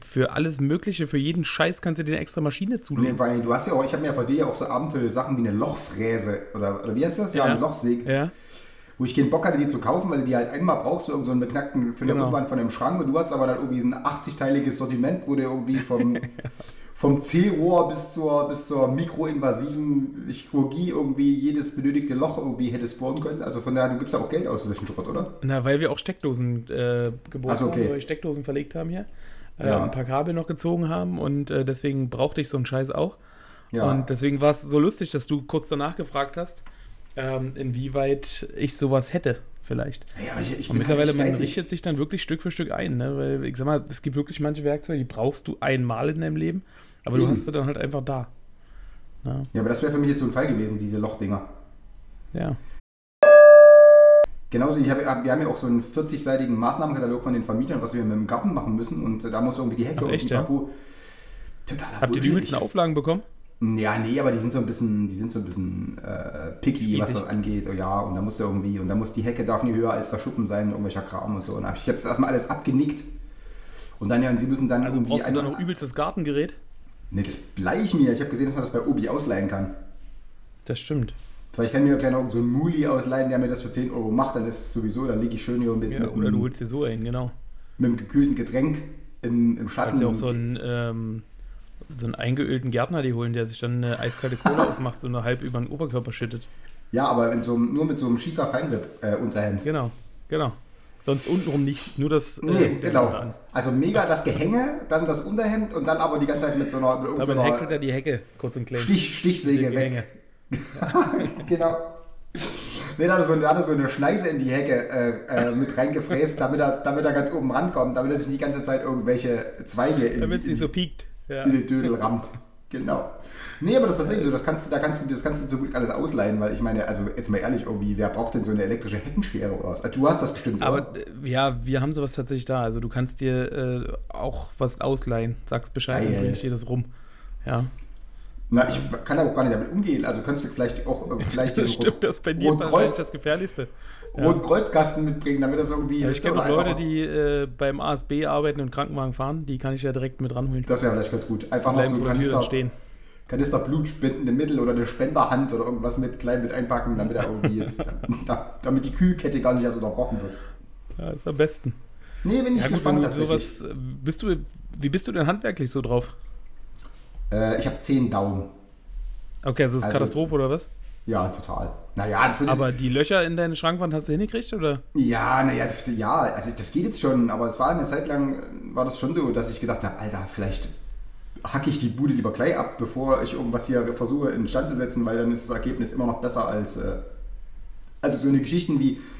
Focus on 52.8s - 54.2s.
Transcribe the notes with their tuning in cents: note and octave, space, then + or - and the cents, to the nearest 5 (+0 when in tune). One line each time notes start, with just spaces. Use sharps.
D5 +15